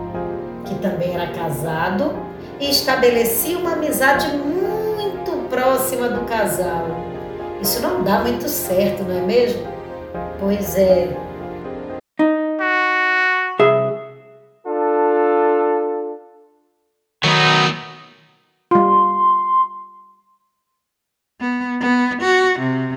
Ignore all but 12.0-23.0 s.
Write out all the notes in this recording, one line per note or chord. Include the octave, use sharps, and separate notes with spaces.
D#4
F#4
C2 G#4 E5
D4 F4 A4
E2 D#3 F#3 A3 B3 D#4
G3 F4 C6
B3
B3
F#4
C3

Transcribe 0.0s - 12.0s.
que também era casado e estabelecia uma amizade muito próxima do casal. Isso não dá muito certo, não é mesmo? Pois é.